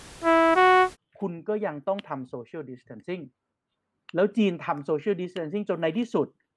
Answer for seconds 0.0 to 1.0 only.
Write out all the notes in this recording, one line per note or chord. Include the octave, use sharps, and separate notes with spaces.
E4
F#4